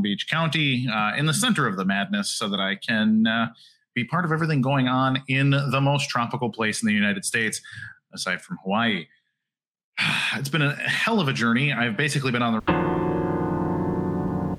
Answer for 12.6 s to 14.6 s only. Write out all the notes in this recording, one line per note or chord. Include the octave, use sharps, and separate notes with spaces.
F#2 A#2 D3 D#3 F3 F#3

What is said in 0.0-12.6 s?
Beach County uh, in the center of the madness so that I can uh, be part of everything going on in the most tropical place in the United States, aside from Hawaii. It's been a hell of a journey. I've basically been on the